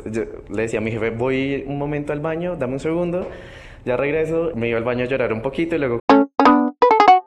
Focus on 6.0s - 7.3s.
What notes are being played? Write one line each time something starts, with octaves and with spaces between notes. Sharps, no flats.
A3 C#4
C#4
B3 D4
B4
A4
G#4
F#4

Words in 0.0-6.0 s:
yo le decía a mi jefe, voy un momento al baño, dame un segundo. Ya regreso, me iba al baño a llorar un poquito y luego